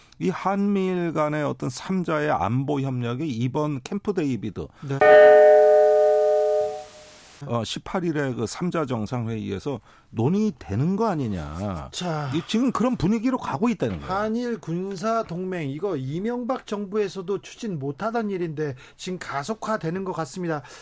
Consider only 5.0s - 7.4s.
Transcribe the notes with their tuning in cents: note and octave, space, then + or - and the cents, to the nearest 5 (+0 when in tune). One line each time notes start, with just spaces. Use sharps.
A4 -45 D#5 -35 F#5 +10